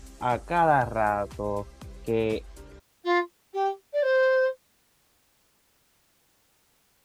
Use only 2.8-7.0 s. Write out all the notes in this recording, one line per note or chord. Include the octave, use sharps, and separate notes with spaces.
F4
G4
D5
C5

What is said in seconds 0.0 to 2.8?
a cada rato. Que